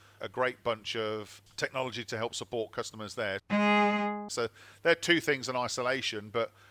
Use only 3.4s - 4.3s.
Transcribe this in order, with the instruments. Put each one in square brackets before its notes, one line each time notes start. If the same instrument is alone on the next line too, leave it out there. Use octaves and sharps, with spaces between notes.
[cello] G#3 G#4